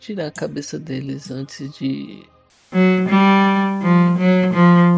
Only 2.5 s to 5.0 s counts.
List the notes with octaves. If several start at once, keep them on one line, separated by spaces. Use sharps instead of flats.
F#3
G3
F3
F#3
F3